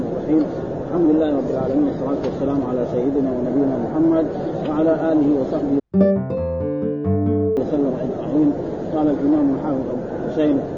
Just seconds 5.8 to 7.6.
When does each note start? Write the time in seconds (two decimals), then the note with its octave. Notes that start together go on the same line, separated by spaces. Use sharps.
5.94 G3
6.01 D5
6.16 C3
6.30 C5
6.37 E2
6.60 D3
6.82 A3
7.04 G2
7.26 A3